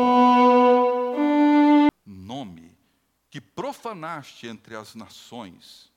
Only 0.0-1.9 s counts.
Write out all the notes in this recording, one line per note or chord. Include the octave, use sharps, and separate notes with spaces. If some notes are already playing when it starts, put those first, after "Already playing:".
Already playing: B3
D4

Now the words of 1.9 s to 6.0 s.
nome, que profanaste entre as nações.